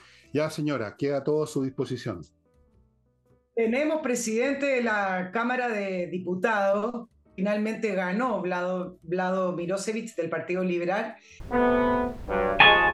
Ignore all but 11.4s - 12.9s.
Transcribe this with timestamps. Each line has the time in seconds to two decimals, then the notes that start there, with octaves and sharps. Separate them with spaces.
11.50 C3 A3 B3
12.27 G2 F#3
12.60 D#2 F3 G#3 G#5 A5 C#6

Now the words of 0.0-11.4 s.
Ya señora, queda todo a su disposición. Tenemos presidente de la Cámara de Diputados, finalmente ganó Vlado, Vlado Mirosevic del Partido Liberal